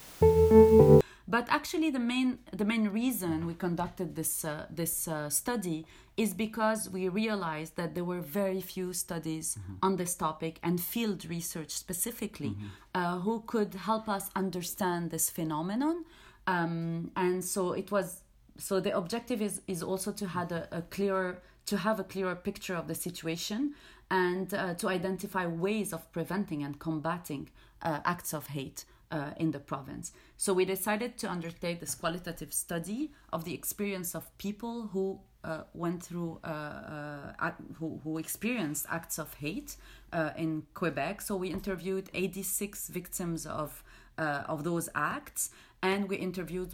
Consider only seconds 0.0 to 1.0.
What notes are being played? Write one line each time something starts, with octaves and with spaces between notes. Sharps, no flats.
E2 A4
A3 A4
D3 G4 B4